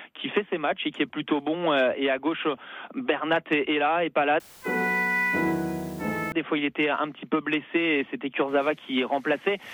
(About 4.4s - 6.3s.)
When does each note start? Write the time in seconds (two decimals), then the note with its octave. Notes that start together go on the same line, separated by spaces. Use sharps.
4.65 F#3 B3 F#4 A4 B4
5.33 E2 D#3 F#3 B3 E4
6.00 G#2 E3 A3 A4